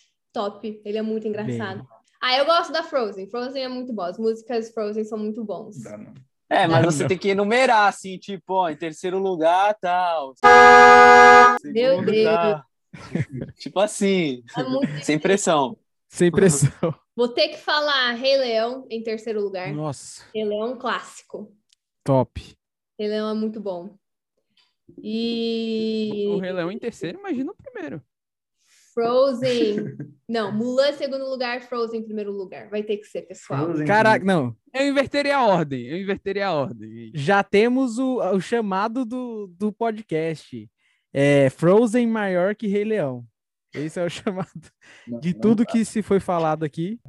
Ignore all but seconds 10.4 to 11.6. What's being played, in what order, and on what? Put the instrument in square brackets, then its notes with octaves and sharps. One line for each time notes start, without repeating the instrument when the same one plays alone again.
[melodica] B3 G#4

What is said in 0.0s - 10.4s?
top, ele é muito engraçado. Ah, eu gosto da Frozen. Frozen é muito boa. As músicas Frozen são muito bons. Dá, não. É, mas você tem que enumerar, assim, tipo, ó, em terceiro lugar, tal.